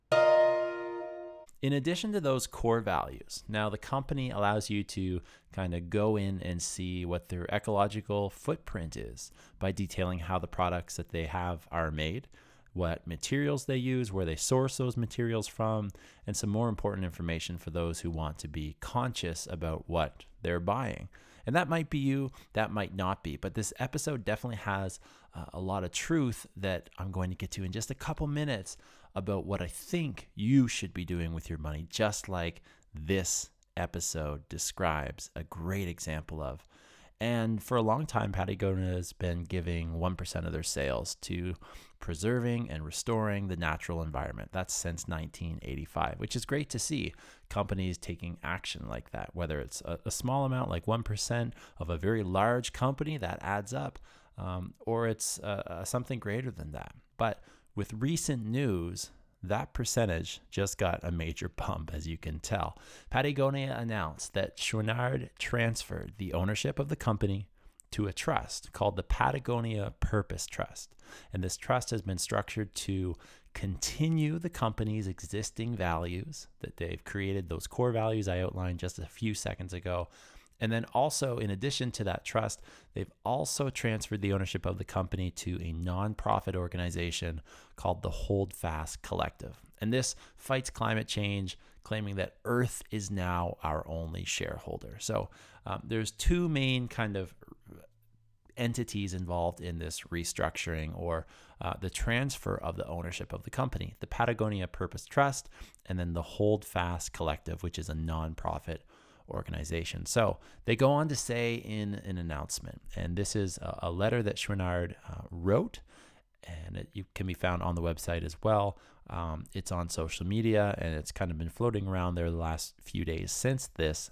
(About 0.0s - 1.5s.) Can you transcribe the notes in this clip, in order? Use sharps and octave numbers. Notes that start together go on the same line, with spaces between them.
F4 A#4 D#5